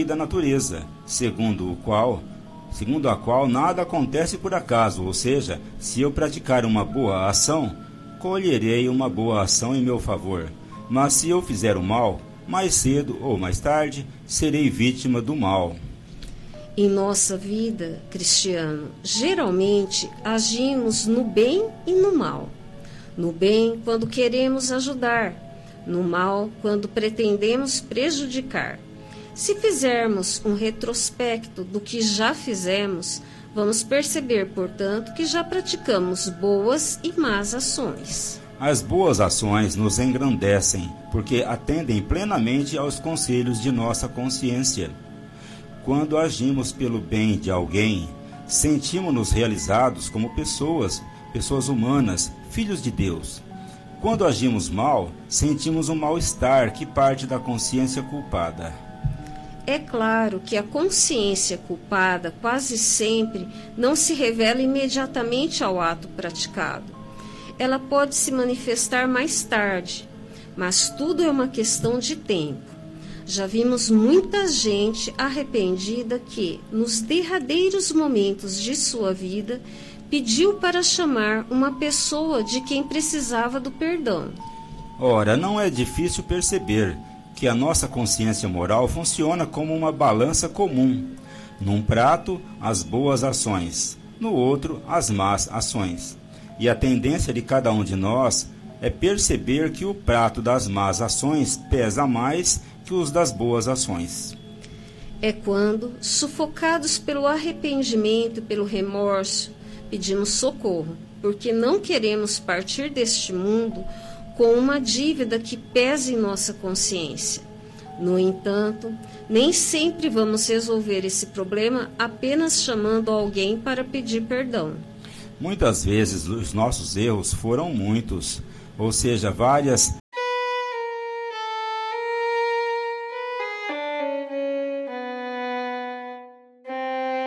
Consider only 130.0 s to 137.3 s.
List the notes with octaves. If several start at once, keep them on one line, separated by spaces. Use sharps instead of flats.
B4
A#4
A4
A#4
B4
G#4
D4
C#4
C#4
B3
C4